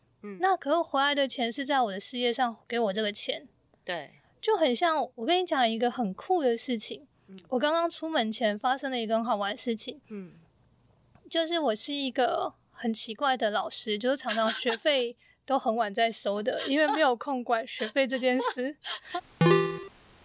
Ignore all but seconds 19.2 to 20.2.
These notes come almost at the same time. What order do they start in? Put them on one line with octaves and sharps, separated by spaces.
E3 F4 G4